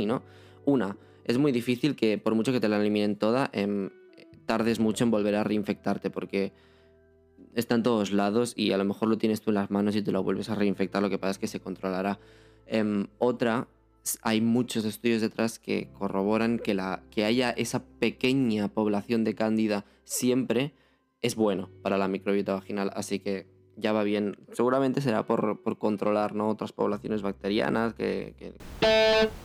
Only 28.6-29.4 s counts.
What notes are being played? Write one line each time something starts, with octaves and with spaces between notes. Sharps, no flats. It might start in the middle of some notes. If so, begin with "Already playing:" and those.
A4 E5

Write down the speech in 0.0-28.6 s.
¿no? Una, es muy difícil que por mucho que te la eliminen toda, em, tardes mucho en volver a reinfectarte porque está en todos lados y a lo mejor lo tienes tú en las manos y te lo vuelves a reinfectar, lo que pasa es que se controlará. Em, otra, hay muchos estudios detrás que corroboran que, la, que haya esa pequeña población de cándida siempre es bueno para la microbiota vaginal, así que ya va bien. Seguramente será por, controlar ¿no? otras poblaciones bacterianas que,